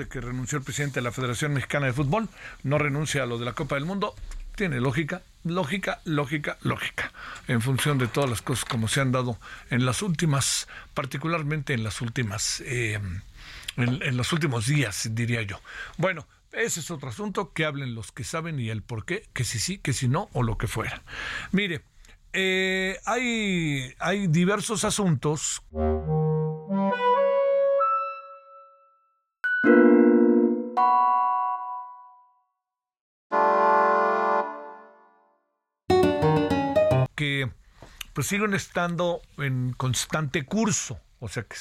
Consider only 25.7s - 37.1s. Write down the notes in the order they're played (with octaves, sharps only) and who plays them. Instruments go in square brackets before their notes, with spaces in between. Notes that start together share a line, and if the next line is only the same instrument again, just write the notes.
[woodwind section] D#2
D#3
G3
B4
C#5
E6
[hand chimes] F#6
A#3 B3 D4 F4 A#4 B4
F#5 B5 C#6
[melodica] G3 A3 D4 F4
[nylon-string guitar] F#4
D4
D#3
D4
C#4
D#5
C3